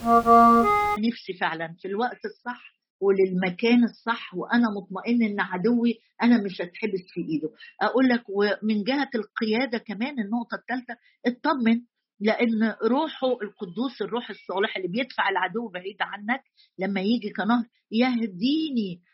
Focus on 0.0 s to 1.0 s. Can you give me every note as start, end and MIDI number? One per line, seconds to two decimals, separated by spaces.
0.02 0.18 58
0.24 0.60 58
0.63 0.94 68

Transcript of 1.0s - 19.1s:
نفسي فعلا في الوقت الصح وللمكان الصح وأنا مطمئن إن عدوي أنا مش هتحبس في إيده. أقول لك ومن جهة القيادة كمان النقطة الثالثه اطمن لأن روحه القدوس الروح الصالح اللي بيدفع العدو بعيد عنك لما يجي كنهر يهديني